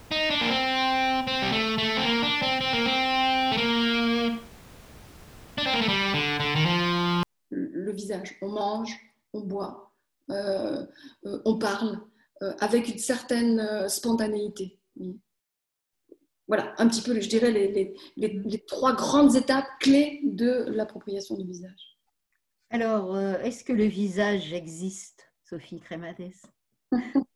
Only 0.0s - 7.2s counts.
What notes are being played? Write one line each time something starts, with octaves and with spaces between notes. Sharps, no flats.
D#4
D4
A#3
C4
C4
G3
A3
A3
C4
A#3
D4
C4
C4
A#3
C4
A3
A#3
D4
C4
A#3
A3
G3
D3
D3
D#3
F3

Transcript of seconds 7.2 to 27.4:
le visage, on mange, on boit, euh, euh, on parle, euh, avec une certaine spontanéité voilà, un petit peu, je dirais, les, trois grandes étapes clés de l'appropriation du visage. Alors, euh, est-ce que le visage existe, Sophie Crémates